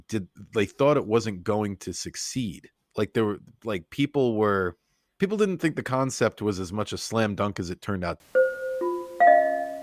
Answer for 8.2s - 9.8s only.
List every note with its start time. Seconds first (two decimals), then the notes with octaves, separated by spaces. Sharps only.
8.35 C5
8.81 F4
9.20 F5
9.27 C#4 D#5